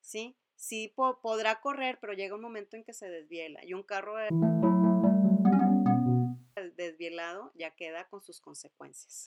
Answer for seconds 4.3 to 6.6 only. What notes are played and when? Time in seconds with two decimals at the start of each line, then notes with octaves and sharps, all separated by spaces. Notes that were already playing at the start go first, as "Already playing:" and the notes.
Already playing: E3 E4
4.42 A3
4.62 F#3 E4
4.83 A3
5.03 G3 A3
5.24 F#3
5.45 G3 B3
5.52 C#4
5.59 B3
5.65 C#4
5.85 B2 B3
6.05 B2